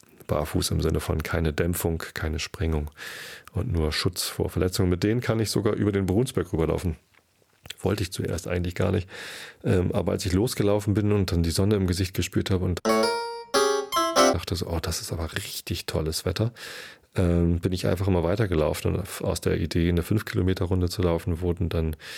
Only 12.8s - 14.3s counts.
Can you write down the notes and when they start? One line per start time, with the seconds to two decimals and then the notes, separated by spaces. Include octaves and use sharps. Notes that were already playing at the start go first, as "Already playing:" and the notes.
12.85 A2 C#5
13.03 A#4
13.54 C#4 G4 G#4
13.92 E4 C6
14.16 C4 D4 F4 G4 E5 F#5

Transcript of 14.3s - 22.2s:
dachte so, oh, das ist aber richtig tolles Wetter, ähm, bin ich einfach immer weitergelaufen und aus der Idee, eine 5-Kilometer-Runde zu laufen, wurden dann,